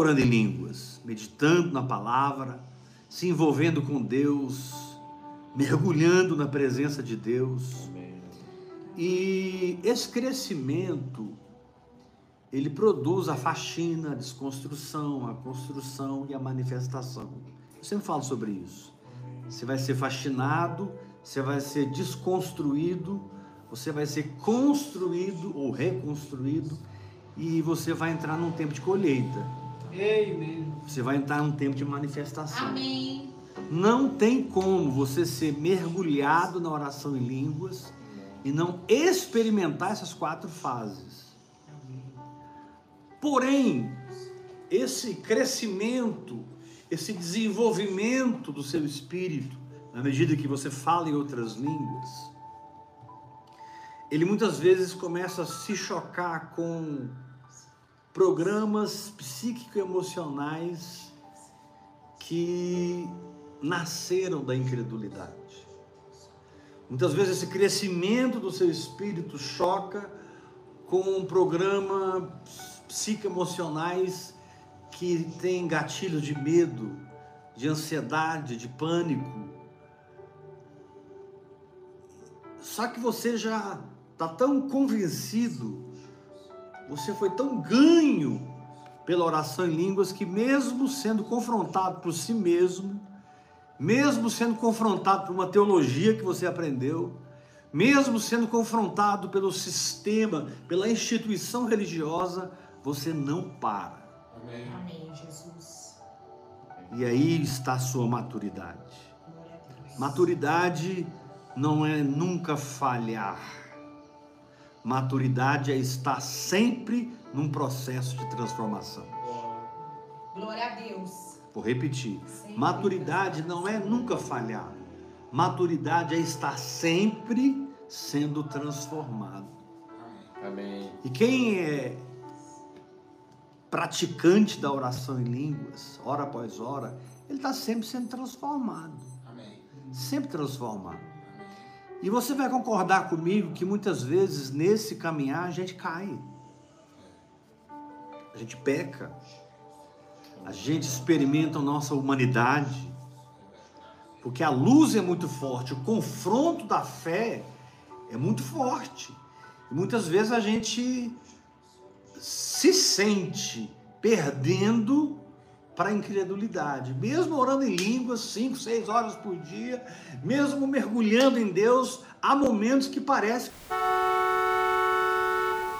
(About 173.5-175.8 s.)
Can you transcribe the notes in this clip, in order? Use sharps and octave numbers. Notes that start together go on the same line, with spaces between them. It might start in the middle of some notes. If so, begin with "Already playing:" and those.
F#4 A4 F#5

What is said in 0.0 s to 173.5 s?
orando em línguas, meditando na palavra, se envolvendo com Deus, mergulhando na presença de Deus. E esse crescimento, ele produz a faxina, a desconstrução, a construção e a manifestação. Eu sempre falo sobre isso. Você vai ser fascinado, você vai ser desconstruído, você vai ser construído ou reconstruído e você vai entrar num tempo de colheita. Você vai entrar num tempo de manifestação. Amém. Não tem como você ser mergulhado na oração em línguas e não experimentar essas quatro fases. Porém, esse crescimento, esse desenvolvimento do seu espírito, na medida que você fala em outras línguas, ele muitas vezes começa a se chocar com programas psíquico-emocionais que nasceram da incredulidade. Muitas vezes esse crescimento do seu espírito choca com um programa psicoemocionais que tem gatilhos de medo, de ansiedade, de pânico. Só que você já está tão convencido, você foi tão ganho pela oração em línguas que mesmo sendo confrontado por si mesmo, mesmo sendo confrontado por uma teologia que você aprendeu, mesmo sendo confrontado pelo sistema, pela instituição religiosa, você não para. Amém. Amém, Jesus. E aí está a sua maturidade. Maturidade não é nunca falhar. Maturidade é estar sempre num processo de transformação. Glória a Deus. Vou repetir. Sempre Maturidade não é nunca falhar. Maturidade é estar sempre sendo transformado. Amém. E quem é praticante da oração em línguas, hora após hora, ele está sempre sendo transformado. Amém. Sempre transformado. E você vai concordar comigo que muitas vezes nesse caminhar a gente cai. A gente peca. A gente experimenta a nossa humanidade. Porque a luz é muito forte, o confronto da fé é muito forte. E muitas vezes a gente se sente perdendo para a incredulidade, mesmo orando em línguas cinco, seis horas por dia, mesmo mergulhando em Deus, há momentos que parece